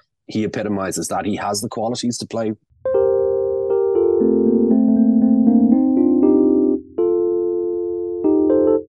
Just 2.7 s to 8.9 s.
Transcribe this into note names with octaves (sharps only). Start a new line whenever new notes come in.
C5
G4 A#4
G4 A#4
F4 A4
A3 C4
A#3
A3 C4
A3
A#3
A3 C4
A#3 D4
C4 D#4
D4 F4
D#4 G4
F4 A4
D#4 G4
A4 C5
A4